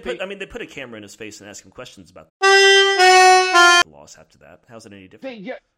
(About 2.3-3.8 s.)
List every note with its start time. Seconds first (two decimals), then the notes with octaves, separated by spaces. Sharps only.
2.42 G4
2.98 F#4
3.54 F4